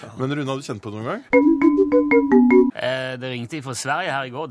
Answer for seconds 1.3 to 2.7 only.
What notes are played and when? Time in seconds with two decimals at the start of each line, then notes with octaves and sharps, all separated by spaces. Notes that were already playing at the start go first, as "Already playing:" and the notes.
1.33 C#4 B4
1.42 D4
1.47 E4
1.62 D4 E4
1.77 G4
1.92 D4 B4
2.11 C#4 A#4
2.31 B3 G4
2.50 C#4 F#4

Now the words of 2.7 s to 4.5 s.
Eh, Det ringte fra Sverige her i går.